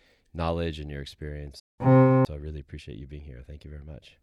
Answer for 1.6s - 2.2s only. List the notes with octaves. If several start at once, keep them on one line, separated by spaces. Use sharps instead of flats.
C3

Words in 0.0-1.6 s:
knowledge and your experience.